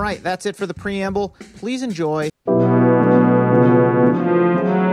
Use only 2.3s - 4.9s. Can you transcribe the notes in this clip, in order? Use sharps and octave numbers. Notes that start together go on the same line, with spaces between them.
B2 F#3 B3 E4 G4
F#3 A3 D4
C#3 F3 A3
E3 F3 A3 D4
E3 F#3 A3 C4 E4 G#4